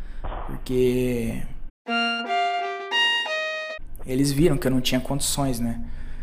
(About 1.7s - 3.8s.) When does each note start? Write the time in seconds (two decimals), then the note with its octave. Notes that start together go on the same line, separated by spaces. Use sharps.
1.87 A#3 F6
2.26 G4 F5
2.60 G4
2.92 A#5
3.28 D#5